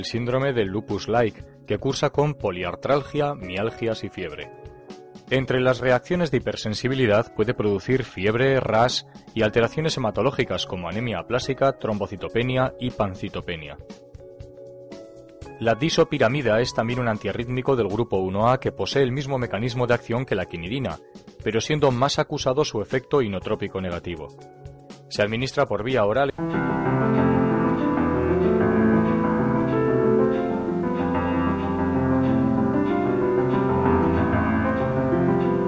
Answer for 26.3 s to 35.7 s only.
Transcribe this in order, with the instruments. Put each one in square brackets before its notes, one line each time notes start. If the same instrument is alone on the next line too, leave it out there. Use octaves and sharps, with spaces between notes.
[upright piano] E3
C2
C2
C3
A3
F2
F2
E3
B3
D4
E2
B2
F3
A3
A1
A2
E3
B3
D2
C3
E4
A4
B2
A3
C4
F4
G2
F3
B3
F2
F2
E3
G3
F2
F2
C3
C4
A2
A2
G3
D4
F4
B2
B3
C3
G3
F1
E2
E3
A1
A1
A2
C4
C3
C3
F3
G3
B3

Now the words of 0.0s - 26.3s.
síndrome del lupus-like, que cursa con poliartralgia, mialgias y fiebre. Entre las reacciones de hipersensibilidad puede producir fiebre, ras y alteraciones hematológicas como anemia aplásica, trombocitopenia y pancitopenia. La disopiramida es también un antiarrítmico del grupo 1A que posee el mismo mecanismo de acción que la quinidina, pero siendo más acusado su efecto inotrópico negativo. Se administra por vía oral